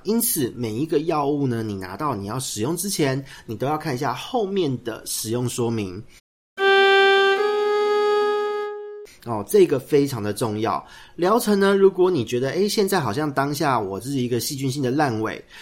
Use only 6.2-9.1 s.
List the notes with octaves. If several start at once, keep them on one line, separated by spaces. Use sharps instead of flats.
G4
G#4